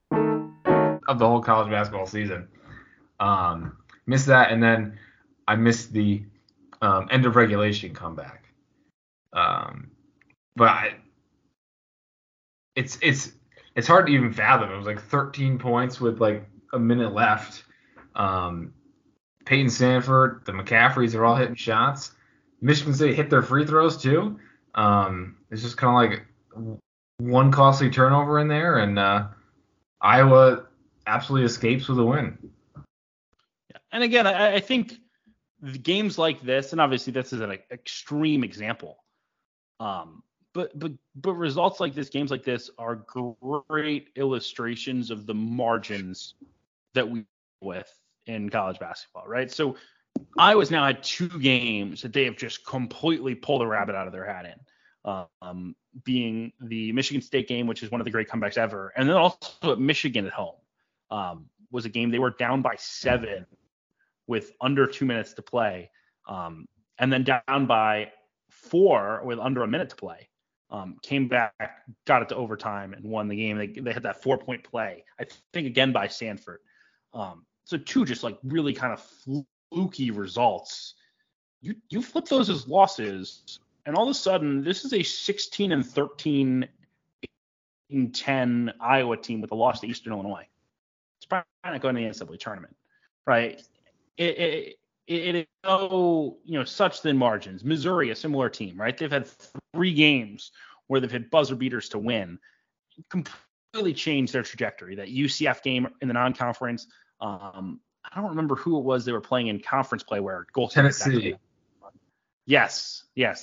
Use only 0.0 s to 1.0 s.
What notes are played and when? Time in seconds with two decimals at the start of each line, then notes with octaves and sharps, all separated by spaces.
0.11 D#3 A3 D#4 A4
0.65 D#3 A3 D#4 F#4 C#5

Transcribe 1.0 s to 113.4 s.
of the whole college basketball season. Um, missed that, and then I missed the um, end of regulation comeback. Um, but I, it's it's it's hard to even fathom. It was like 13 points with like a minute left. Um, Payton Sandfort, the McCafferys are all hitting shots. Michigan State hit their free throws too. Um, it's just kind of like one costly turnover in there, and uh, Iowa absolutely escapes with a win. And again, I, I think games like this, and obviously this is an extreme example, um, but but but results like this, games like this, are great illustrations of the margins that we with in college basketball, right? So Iowa's now had two games that they have just completely pulled a rabbit out of their hat in. Um, being the Michigan State game, which is one of the great comebacks ever, and then also at Michigan at home um, was a game they were down by seven with under two minutes to play, um, and then down by four with under a minute to play. Um, came back, got it to overtime, and won the game. They, they had that four point play, I think again by Sandfort. Um, so two just like really kind of fluky results. You you flip those as losses, and all of a sudden this is a 16 and 13 in 10 Iowa team with a loss to Eastern Illinois. It's probably not going to the NCAA tournament, right? It, it, it, it no you know such thin margins. Missouri, a similar team, right? They've had three games where they've had buzzer beaters to win. Completely changed their trajectory. That UCF game in the non-conference. Um, I don't remember who it was they were playing in conference play where goal Tennessee. Yes, yes,